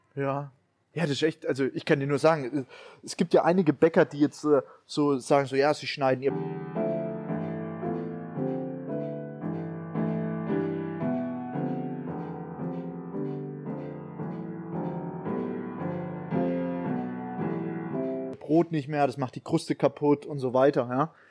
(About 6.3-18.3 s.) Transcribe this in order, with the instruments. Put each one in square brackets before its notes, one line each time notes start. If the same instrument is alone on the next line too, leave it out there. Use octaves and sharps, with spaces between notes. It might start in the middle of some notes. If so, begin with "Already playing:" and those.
Already playing: [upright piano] E2 D3 G3
F2 D3 F3 A3 E4
A1 G2 E3 A3
A2 E3 B3 F4 A4
D2 C3 F3 C4 G4
D3 A3 E4 B4
A1 G2 E3 A3
A1 G2 E3 A3
G2 E3 G3 D4
B2 B3 E4
D2 C3 F3 B3
F1 E2 D3
E2 C3 F3
D2 D3 G3 B3
F1 F2 D3 F3
B1 A2 E3
E1 E2 D3 F3
B1 A2 G3 B3
G1 G2 F3
F2 C3 F3 C4 F4
B1 B2 B3
B1 A2 E3 G3
C3 G3 C4 E4